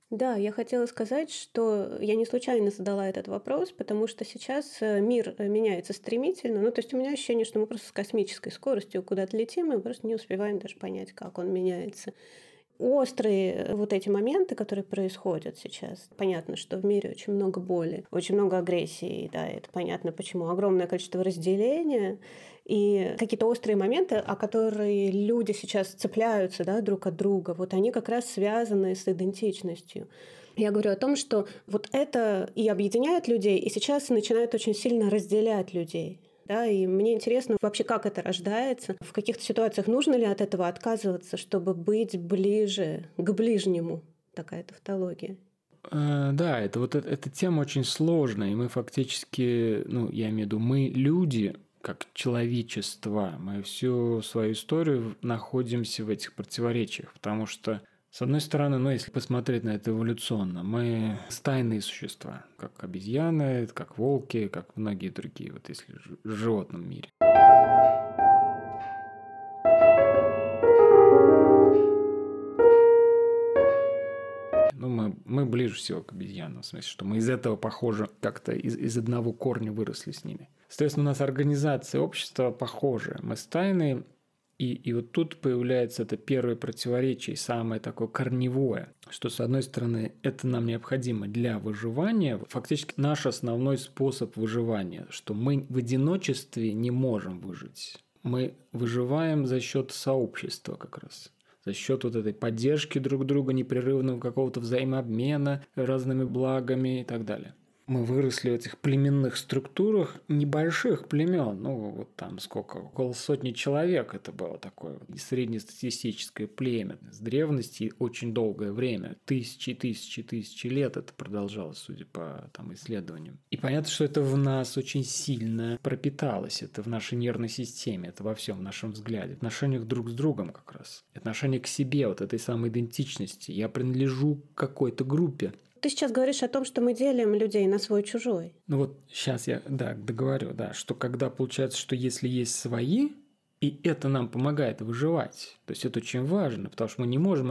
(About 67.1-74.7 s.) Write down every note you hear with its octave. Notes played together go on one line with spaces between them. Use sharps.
E5
G5
E5
G5
E5
G5
E5
E5
C#5
C#5
A#4
G#4
G4
G#4
C#4
D#4
G4
G#4
A#4
C#5
D#5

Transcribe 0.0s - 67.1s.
Да, я хотела сказать, что я не случайно задала этот вопрос, потому что сейчас э, мир э, меняется стремительно. Ну, то есть у меня ощущение, что мы просто с космической скоростью куда-то летим, и мы просто не успеваем даже понять, как он меняется острые вот эти моменты, которые происходят сейчас. Понятно, что в мире очень много боли, очень много агрессии, да, это понятно почему. Огромное количество разделения и какие-то острые моменты, о которые люди сейчас цепляются да, друг от друга, вот они как раз связаны с идентичностью. Я говорю о том, что вот это и объединяет людей, и сейчас начинает очень сильно разделять людей. Да, и мне интересно вообще, как это рождается, в каких-то ситуациях нужно ли от этого отказываться, чтобы быть ближе к ближнему, такая тавтология. Э, да, это вот эта тема очень сложная, и мы фактически, ну, я имею в виду, мы люди, как человечество, мы всю свою историю находимся в этих противоречиях, потому что с одной стороны, ну, если посмотреть на это эволюционно, мы стайные существа, как обезьяны, как волки, как многие другие, вот если в животном мире.